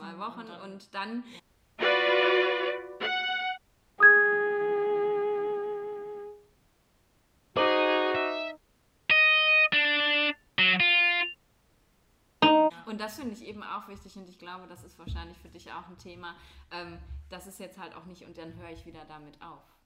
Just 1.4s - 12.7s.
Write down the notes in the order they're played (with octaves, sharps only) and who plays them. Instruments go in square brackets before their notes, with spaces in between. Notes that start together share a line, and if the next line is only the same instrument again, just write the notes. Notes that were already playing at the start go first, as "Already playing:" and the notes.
[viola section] F4 F#4 B4 D5
F#5
[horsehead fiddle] G#4 [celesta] D#6 G#6
[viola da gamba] D#4 [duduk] F#4 [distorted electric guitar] G#4 [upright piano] C5 D6 F#7
[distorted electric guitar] E5
D#5
D4
F#3
F4
[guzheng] D#4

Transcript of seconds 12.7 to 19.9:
und das finde ich eben auch wichtig und ich glaube, das ist wahrscheinlich für dich auch ein Thema. Ähm, das ist jetzt halt auch nicht und dann höre ich wieder damit auf.